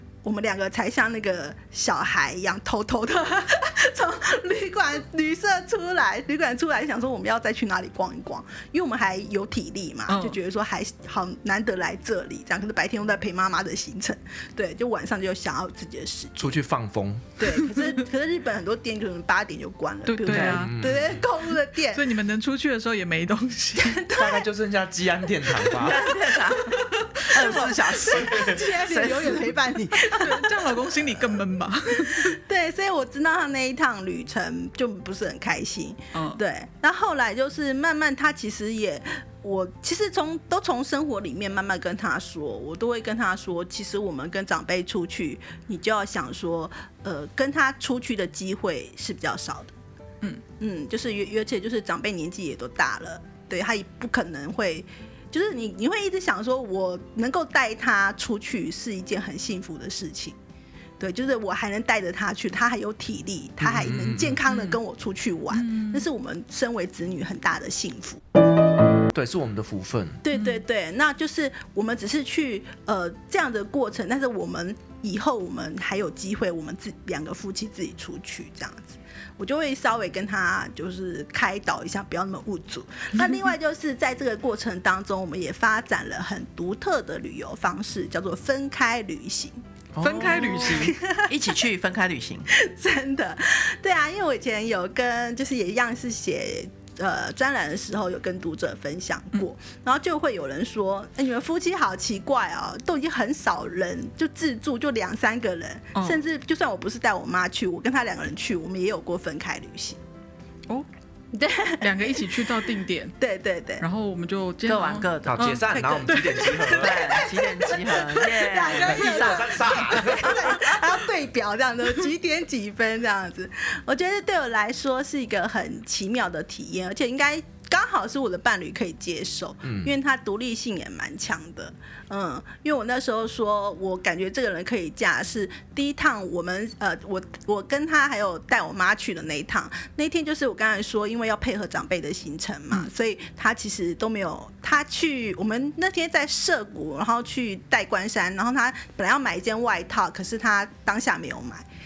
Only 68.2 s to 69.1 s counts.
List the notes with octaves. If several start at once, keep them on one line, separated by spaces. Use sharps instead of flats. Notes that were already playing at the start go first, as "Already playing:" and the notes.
E3 D5
D#5
A2 D#5